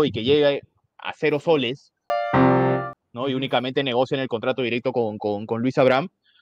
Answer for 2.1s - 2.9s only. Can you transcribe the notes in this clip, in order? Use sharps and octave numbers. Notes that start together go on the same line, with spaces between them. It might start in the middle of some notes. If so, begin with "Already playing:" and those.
Already playing: D5 F5
C2 C3 F3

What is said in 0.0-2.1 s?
y que llegue a cero soles,